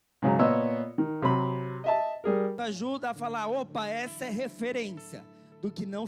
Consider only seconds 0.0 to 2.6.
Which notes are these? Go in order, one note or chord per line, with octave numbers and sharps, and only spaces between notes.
G#2 C#3 F#3
A#2 B3 C#5 D#5 E6
D#3
C3 F#3 B5
D#5 E5 A5
G3 G#4 A#4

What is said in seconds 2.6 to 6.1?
ajuda a falar: opa, essa é referência do que não